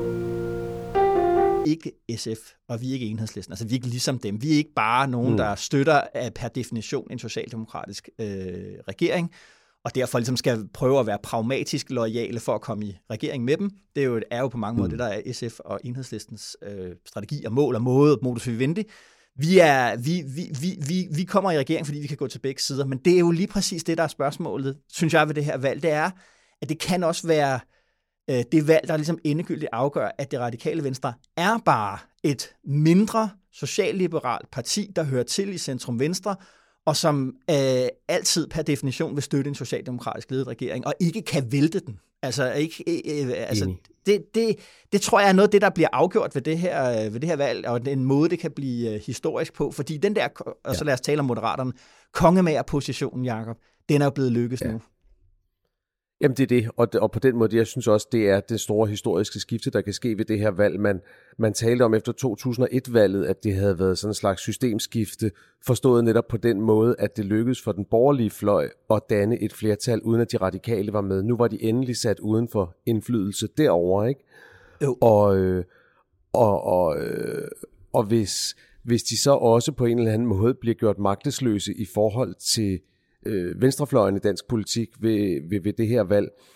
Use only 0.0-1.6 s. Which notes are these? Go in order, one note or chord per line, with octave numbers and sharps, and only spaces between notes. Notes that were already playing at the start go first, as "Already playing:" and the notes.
Already playing: A#2 F3 A#4
G4
F4
G4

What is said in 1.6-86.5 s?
er ikke SF, og vi er ikke enhedslisten. Altså, vi er ikke ligesom dem. Vi er ikke bare nogen, mm. der støtter af per definition en socialdemokratisk øh, regering, og derfor ligesom skal prøve at være pragmatisk lojale for at komme i regering med dem. Det er jo, er jo på mange måder mm. det, der er SF og enhedslistens øh, strategi og mål og måde, modus vivendi. Vi, er, vi, vi, vi, vi, vi kommer i regering, fordi vi kan gå til begge sider, men det er jo lige præcis det, der er spørgsmålet, synes jeg, ved det her valg. Det er, at det kan også være øh, det valg, der ligesom endegyldigt afgør, at det radikale venstre er bare et mindre socialliberalt parti, der hører til i centrum venstre, og som øh, altid per definition vil støtte en socialdemokratisk ledet regering, og ikke kan vælte den. Altså, ikke, øh, øh, altså det, det, det tror jeg er noget af det, der bliver afgjort ved det her, øh, ved det her valg, og en måde, det kan blive øh, historisk på. Fordi den der, og så lad os tale om moderaterne, kongemager-positionen, Jacob, den er jo blevet lykkes ja. nu. Jamen det er det, og, og på den måde, jeg synes også, det er det store historiske skifte, der kan ske ved det her valg. Man, man talte om efter 2001-valget, at det havde været sådan en slags systemskifte, forstået netop på den måde, at det lykkedes for den borgerlige fløj at danne et flertal, uden at de radikale var med. Nu var de endelig sat uden for indflydelse derover, ikke? Jo. Og, øh, og, og, øh, og hvis, hvis de så også på en eller anden måde bliver gjort magtesløse i forhold til øh, venstrefløjen i dansk politik ved, ved, ved det her valg,